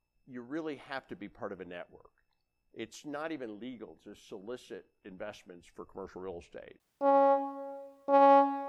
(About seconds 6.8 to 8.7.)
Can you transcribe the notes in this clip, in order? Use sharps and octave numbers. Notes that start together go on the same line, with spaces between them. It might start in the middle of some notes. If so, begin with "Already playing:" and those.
C#4
C#4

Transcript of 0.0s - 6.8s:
you really have to be part of a network. It's not even legal to solicit investments for commercial real estate.